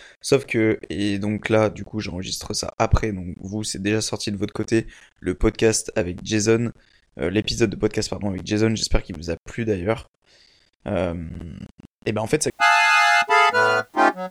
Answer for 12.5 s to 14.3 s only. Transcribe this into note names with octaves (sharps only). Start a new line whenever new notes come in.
F5 G#5 A5 D#6 E6 F#6
G#4 A4 F5 A5 B5
A2 A3 B3 B4 F6
A3 C#4 D#4 F4 G4
F#3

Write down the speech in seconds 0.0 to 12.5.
Sauf que, et donc là, du coup, j'enregistre ça après. Donc, vous, c'est déjà sorti de votre côté le podcast avec Jason. Euh, l'épisode de podcast, pardon, avec Jason. J'espère qu'il vous a plu d'ailleurs. Euh, et ben, en fait, ça